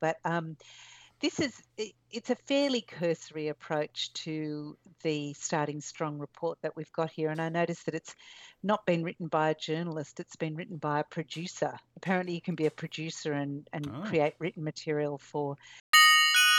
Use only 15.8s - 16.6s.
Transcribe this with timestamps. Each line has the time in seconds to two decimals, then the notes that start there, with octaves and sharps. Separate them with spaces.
15.93 D#6 A#6 C#7 F#7
16.34 F#6 D#7 F#7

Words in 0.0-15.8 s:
But um, this is it's a fairly cursory approach to the starting strong report that we've got here and i notice that it's not been written by a journalist it's been written by a producer apparently you can be a producer and, and oh. create written material for